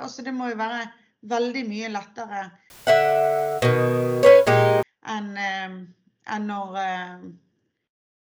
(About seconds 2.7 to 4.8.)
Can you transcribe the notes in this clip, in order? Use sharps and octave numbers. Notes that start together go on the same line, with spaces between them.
D3 E5 F#5
B2 D#3
C#4 B4 C#5
A#2 G#3 D#4 G4